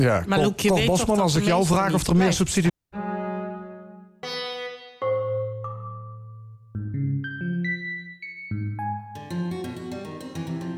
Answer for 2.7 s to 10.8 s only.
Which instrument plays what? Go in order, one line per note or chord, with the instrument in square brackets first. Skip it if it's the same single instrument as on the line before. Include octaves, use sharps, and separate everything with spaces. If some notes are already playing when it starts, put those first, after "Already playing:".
[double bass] F#3 G#3
[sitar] B3
[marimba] A2 [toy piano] C5
[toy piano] D6
[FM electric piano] G#2
C#3
G6
F3
B6
C#7
G#2
G#5
[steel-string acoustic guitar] D3
F3
F#4
B2
F#4
G3
D#3
C4
E3
C3
F3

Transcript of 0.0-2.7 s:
Ja, Maar je Cor weet toch Bosman, als ik jou vraag of er meer subsidie